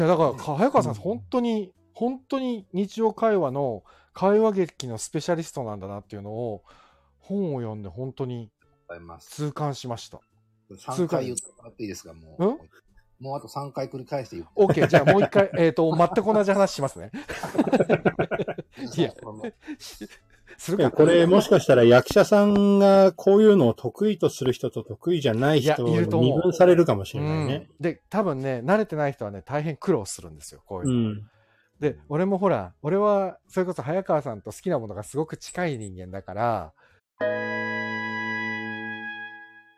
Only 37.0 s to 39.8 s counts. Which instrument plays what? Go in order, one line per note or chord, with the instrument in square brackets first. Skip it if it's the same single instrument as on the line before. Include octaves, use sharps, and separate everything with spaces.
[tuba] A2 [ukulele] B4 D#5 [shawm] G#5 [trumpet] B5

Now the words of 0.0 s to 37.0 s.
いや、だから、早川さん、うん本当に、本当に日常会話の会話劇のスペシャリストなんだなっていうのを、本を読んで本当に。痛感しました。3回言ってもらっていいですか、もう。うんもうあと3回繰り返して言って。OK、じゃあもう一回、 えっと、全く同じ話しますね。いやするかこれもしかしたら役者さんがこういうのを得意とする人と得意じゃない人いやいると思うに二分されるかもしうれないね。ん。で、多分ね、慣れてない人はね、大変苦労するんですよ、こういううの。ん。で、俺もほら、俺は、それこそ早川さんと好きなものがすごく近い人間だから、